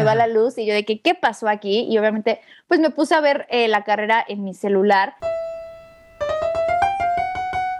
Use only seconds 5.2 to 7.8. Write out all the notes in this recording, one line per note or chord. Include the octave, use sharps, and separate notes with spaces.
E5
D5
D#5
E5
E5
F5
G5
F5
F#5
F#5
F#5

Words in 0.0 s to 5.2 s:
va la luz y yo de que, ¿qué pasó aquí? Y obviamente, pues me puse a ver eh, la carrera en mi celular.